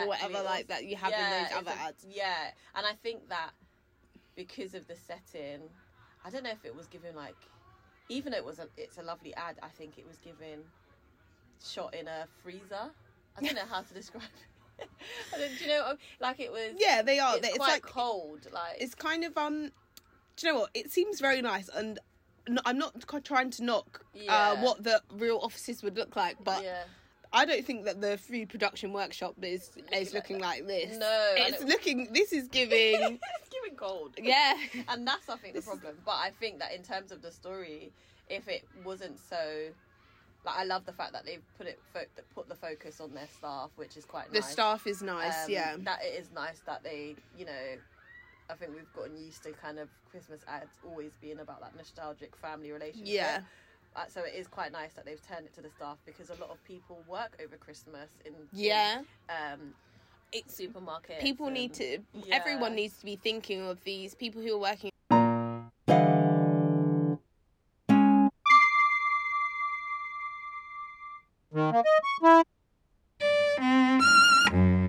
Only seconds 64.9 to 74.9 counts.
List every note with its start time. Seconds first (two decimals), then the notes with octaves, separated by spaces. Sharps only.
65.11 A#2 A#5
65.88 D3 E3 G3 D#5 F5 F#5
67.89 G#3 C#4
68.46 D6 C7
71.54 D#3
71.71 A#3
71.85 D#5
72.03 C#6
72.23 E4
73.22 D5
73.62 C4
74.04 F6
74.52 F#2